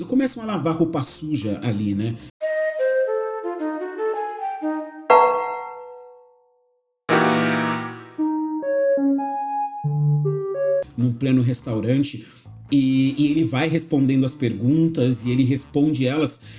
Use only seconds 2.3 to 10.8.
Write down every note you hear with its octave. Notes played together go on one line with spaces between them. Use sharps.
D#5
C5
A4
F4
D#4
F#4
A4
G#5
G5
D#4
B4 F5 F#5 A5 A#5 C#6
A#2 E3 A#3 D#4 F#4 G4
D#4
C#5
C#4
G#5
D3
G4
C#5